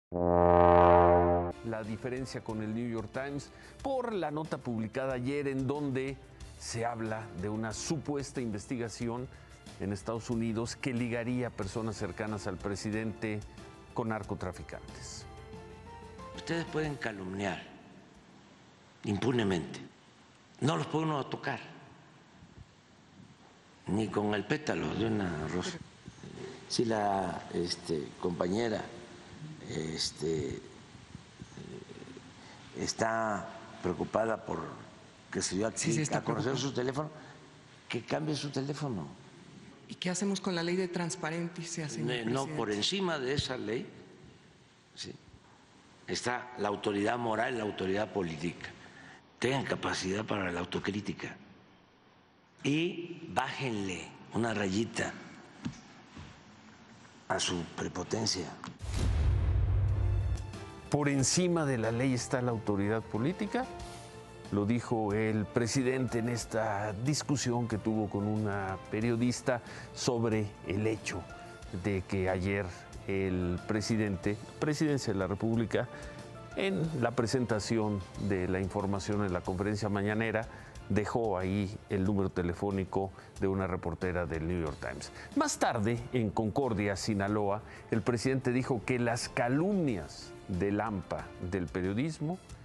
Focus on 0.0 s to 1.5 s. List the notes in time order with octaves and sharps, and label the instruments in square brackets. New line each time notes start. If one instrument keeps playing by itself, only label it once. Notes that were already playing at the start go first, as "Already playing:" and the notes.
[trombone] F2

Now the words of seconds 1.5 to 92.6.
la diferencia con el New York Times por la nota publicada ayer en donde se habla de una supuesta investigación en Estados Unidos que ligaría a personas cercanas al presidente con narcotraficantes. Ustedes pueden calumniar impunemente. No los puede uno tocar, ni con el pétalo de una rosa si la este, compañera este, está preocupada por que se dio a conocer su teléfono, que cambie su teléfono. ¿Y qué hacemos con la ley de transparencia, señor No, por encima de esa ley está la autoridad moral la autoridad política. Tengan capacidad para la autocrítica y bájenle una rayita a su prepotencia. Por encima de la ley está la autoridad política, lo dijo el presidente en esta discusión que tuvo con una periodista sobre el hecho de que ayer el presidente, presidencia de la República, en la presentación de la información en la conferencia mañanera, dejó ahí el número telefónico de una reportera del New York Times. Más tarde, en Concordia, Sinaloa, el presidente dijo que las calumnias del AMPA del periodismo